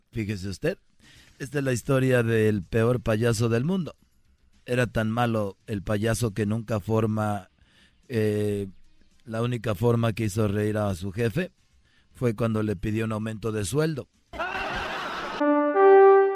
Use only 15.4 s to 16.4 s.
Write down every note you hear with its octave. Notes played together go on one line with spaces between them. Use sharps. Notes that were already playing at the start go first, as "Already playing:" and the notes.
Already playing: D4
G4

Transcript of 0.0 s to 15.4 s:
Fíjese usted, esta es la historia del peor payaso del mundo. Era tan malo el payaso que nunca forma, eh, la única forma que hizo reír a su jefe fue cuando le pidió un aumento de sueldo.